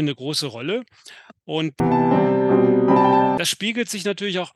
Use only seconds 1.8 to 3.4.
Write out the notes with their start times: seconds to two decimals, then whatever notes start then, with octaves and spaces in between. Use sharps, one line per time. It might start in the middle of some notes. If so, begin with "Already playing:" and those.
Already playing: C3 E3 B3
1.92 A5
2.11 C3 G3 C4
2.49 B2 G3 C4
2.88 C3 G3 C4 B5
2.96 A5
3.04 G5
3.13 A5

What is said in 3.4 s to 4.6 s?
das spiegelt sich natürlich auch